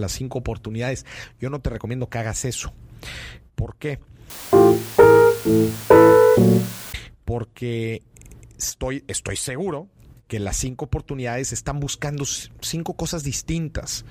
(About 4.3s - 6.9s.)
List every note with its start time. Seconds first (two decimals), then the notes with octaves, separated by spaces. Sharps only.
4.53 A2 E3 A3 F4 G4
4.98 A2 E3 A3 G#4 A#4
5.45 A2 E3 A3
5.90 A2 E3 A3 A4 B4
6.37 A#2 F#3 A3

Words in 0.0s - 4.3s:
las cinco oportunidades. Yo no te recomiendo que hagas eso. ¿Por qué?